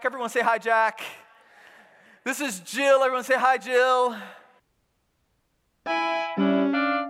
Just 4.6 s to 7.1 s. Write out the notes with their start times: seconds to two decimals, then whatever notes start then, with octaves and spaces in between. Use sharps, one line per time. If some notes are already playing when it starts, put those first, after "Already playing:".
5.87 E4 G#5
6.37 G3 C#4 D4 E4
6.73 D4 D5 F5